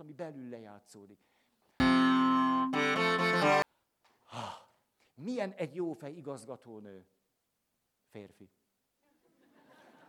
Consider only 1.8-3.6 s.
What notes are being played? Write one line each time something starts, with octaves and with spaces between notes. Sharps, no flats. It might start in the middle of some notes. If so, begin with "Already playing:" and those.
Already playing: C3 F3 C4
D3 G3
F3 A3
F3 A3
F3
D3 G3